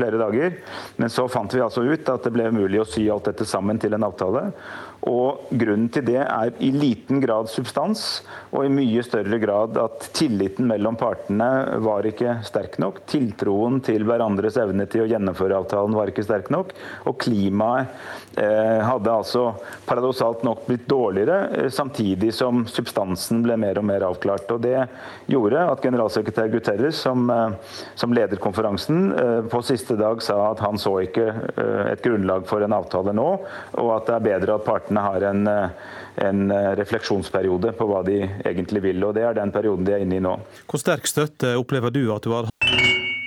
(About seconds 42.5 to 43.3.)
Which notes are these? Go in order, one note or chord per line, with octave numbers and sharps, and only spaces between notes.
E7
F#7
F7
C#7
F7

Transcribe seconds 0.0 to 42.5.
flere dager. Men så fant vi altså ut at det ble mulig å sy alt dette sammen til en avtale. Og grunnen til det er i liten grad substans, og i mye større grad at tilliten mellom partene var ikke sterk nok. Tiltroen til hverandres evne til å gjennomføre avtalen var ikke sterk nok. Og klimaet eh, hadde altså paradoksalt nok blitt dårligere, eh, samtidig som substansen ble mer og mer avklart. Og Det gjorde at generalsekretær Guterres, som, eh, som leder konferansen, eh, på siste dag sa at han så ikke eh, et grunnlag for en avtale nå, og at det er bedre at partene har en, en refleksjonsperiode på hva de egentlig vil. og Det er den perioden de er inne i nå. Hvor sterk støtte opplever du at du har